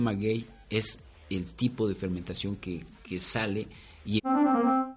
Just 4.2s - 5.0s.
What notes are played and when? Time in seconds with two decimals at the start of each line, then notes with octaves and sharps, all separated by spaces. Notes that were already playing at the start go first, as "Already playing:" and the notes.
4.25 C4
4.35 D4
4.44 C4
4.54 A#3
4.64 C4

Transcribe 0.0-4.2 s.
maguey, es el tipo de fermentación que, sale y